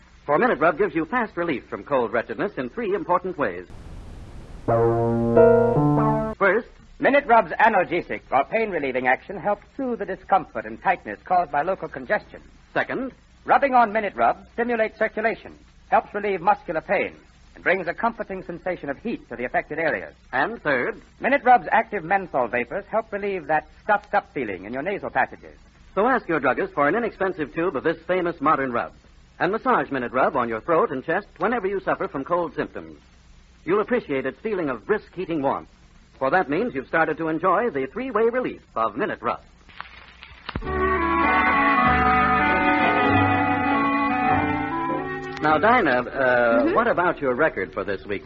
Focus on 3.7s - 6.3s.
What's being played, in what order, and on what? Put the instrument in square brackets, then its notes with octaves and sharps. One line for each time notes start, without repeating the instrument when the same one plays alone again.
[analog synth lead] A#2
[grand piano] A#4 B4 E5
D3
[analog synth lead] A3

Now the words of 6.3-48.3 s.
First, Minit-Rub's analgesic or pain relieving action helps soothe the discomfort and tightness caused by local congestion. Second, rubbing on Minit-Rub stimulates circulation, helps relieve muscular pain, and brings a comforting sensation of heat to the affected areas. And third, Minit-Rub's active menthol vapors help relieve that stuffed up feeling in your nasal passages. So ask your druggist for an inexpensive tube of this famous modern rub. And massage Minit-Rub on your throat and chest whenever you suffer from cold symptoms. You'll appreciate its feeling of brisk heating warmth. For that means you've started to enjoy the three-way relief of Minit-Rub. Now, Dinah, uh, what about your record for this week?